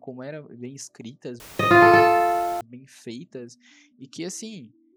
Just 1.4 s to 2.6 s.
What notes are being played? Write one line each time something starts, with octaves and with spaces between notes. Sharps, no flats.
D#5
F4
A4
A4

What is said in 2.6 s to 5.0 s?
bem feitas e que assim,